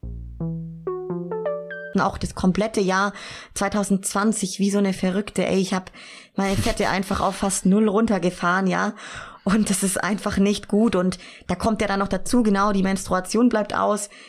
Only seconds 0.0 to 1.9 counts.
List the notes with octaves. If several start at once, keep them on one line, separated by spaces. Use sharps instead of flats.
A#1
E3
F#4
F3
A4
D5
G6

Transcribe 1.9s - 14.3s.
und auch das komplette Jahr 2020 wie so eine Verrückte. Ey, ich habe meine Fette einfach auf fast null runtergefahren, ja. Und das ist einfach nicht gut. Und da kommt ja dann noch dazu, genau, die Menstruation bleibt aus.